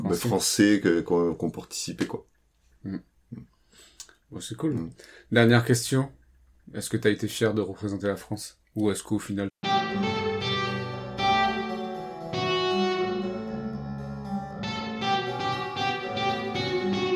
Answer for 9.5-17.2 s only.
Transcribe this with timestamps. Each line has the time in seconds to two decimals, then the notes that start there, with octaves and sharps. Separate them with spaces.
9.65 A1 G4
9.91 G2
10.03 A4
10.16 G2
10.41 B2 G4
10.67 D4
10.93 B1
11.18 A3 G4
11.44 F#3
11.69 F#3
11.95 E3
12.21 E3
12.34 F#4
12.45 E3
12.71 G3
12.97 A1
13.22 A2
13.48 C#2
13.74 C#2
13.98 C#3
14.25 G3
14.51 A1
14.63 A4
14.76 A1
15.02 B2 G4
15.27 C#4
15.40 G4
15.52 F#4
15.77 B3 G4
16.04 A2
16.17 G4
16.29 B3
16.55 C#4 F#4
16.80 G2
16.94 F#4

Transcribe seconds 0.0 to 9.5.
ben, Français. français que- qui ont qui ont participé quoi. Bon, c'est cool. Mm. Dernière question. Est-ce que t'as été fier de représenter la France? Ou est-ce qu'au final